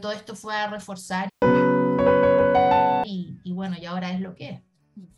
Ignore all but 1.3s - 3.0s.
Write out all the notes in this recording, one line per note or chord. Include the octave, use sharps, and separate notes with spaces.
C#3 F#3 B3 B4
C#5
B4
C#5
B4
F#5
A5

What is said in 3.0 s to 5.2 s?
y, bueno, y ahora es lo que es.